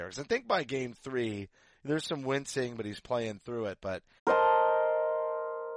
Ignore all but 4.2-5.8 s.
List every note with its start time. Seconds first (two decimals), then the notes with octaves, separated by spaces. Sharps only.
4.27 A#4 C5 D#5 A5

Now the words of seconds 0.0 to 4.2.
Because I think by game three, there's some wincing, but he's playing through it. But